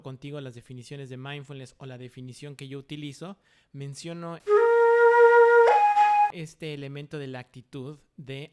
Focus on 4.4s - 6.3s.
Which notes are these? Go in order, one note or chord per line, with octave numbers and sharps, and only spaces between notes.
G#4
A#4
G#5
G#5